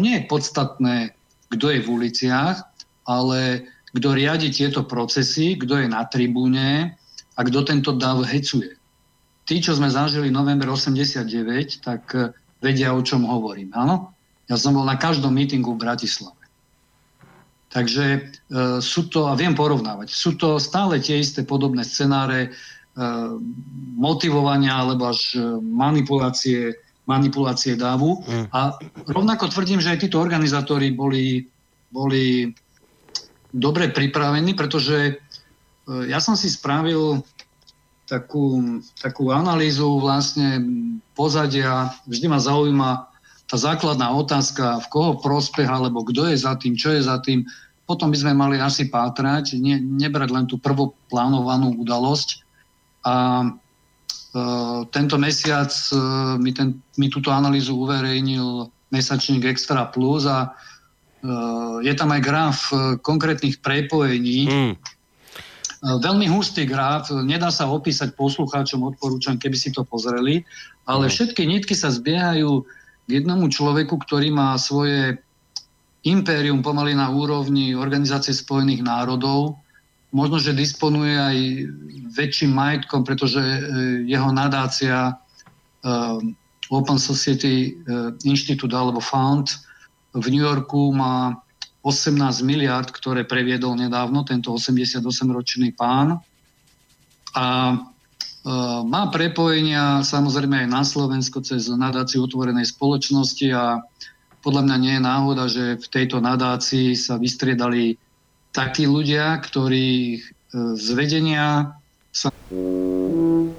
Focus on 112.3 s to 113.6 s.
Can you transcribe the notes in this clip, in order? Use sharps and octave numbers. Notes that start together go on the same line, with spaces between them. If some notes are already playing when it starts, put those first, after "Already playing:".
F#2
E3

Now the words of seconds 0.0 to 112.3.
nie je podstatné, kto je v uliciach, ale kto riadi tieto procesy, kto je na tribúne a kto tento dav hecuje. Tí, čo sme zažili november 89, tak eh, vedia, o čom hovorím. Áno? Ja som bol na každom mítingu v Bratislave. Takže e, sú to, a viem porovnávať, sú to stále tie isté podobné scenáre, Eh, motivovania alebo až manipulácie, manipulácie dávu. Mm. A rovnako tvrdím, že aj títo organizátori boli, boli dobre pripravení, pretože eh, ja som si spravil takú, takú analýzu vlastne pozadia. Vždy ma zaujíma tá základná otázka, v koho prospech, alebo kto je za tým, čo je za tým. Potom by sme mali asi pátrať, ne, nebrať len tú prvoplánovanú udalosť, a e, tento mesiac e, mi, ten, mi túto analýzu uverejnil mesačník Extra Plus a e, je tam aj graf konkrétnych prepojení. Mm. Veľmi hustý graf, nedá sa opísať poslucháčom, odporúčam, keby si to pozreli, ale mm. všetky nitky sa zbiehajú k jednomu človeku, ktorý má svoje impérium pomaly na úrovni Organizácie spojených národov, možno, že disponuje aj väčším majetkom, pretože e, jeho nadácia e, Open Society e, Institute alebo Fund v New Yorku má 18 miliard, ktoré previedol nedávno tento 88-ročný pán. A má prepojenia samozrejme aj na Slovensko cez nadáciu otvorenej spoločnosti a podľa mňa nie je náhoda, že v tejto nadácii sa vystriedali takí ľudia, ktorí e, z vedenia sa